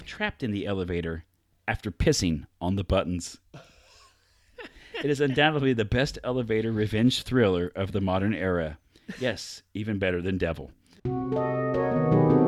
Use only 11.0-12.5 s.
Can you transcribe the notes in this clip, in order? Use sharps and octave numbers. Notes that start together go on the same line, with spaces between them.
C3 F#4
A4 D#5
F#4 A#4 C#5 D#5
D#3 B3
B2 F#3 D#4 G4 G#4 B4
C4 F#4 A4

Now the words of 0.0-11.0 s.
trapped in the elevator after pissing on the buttons. It is undoubtedly the best elevator revenge thriller of the modern era. Yes, even better than Devil.